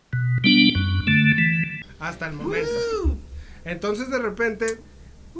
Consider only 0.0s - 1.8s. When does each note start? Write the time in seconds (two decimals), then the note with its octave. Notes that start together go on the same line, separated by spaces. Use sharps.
0.13 B2
0.44 G3 B3 D4
0.75 F#2
1.07 D3 A3
1.38 E3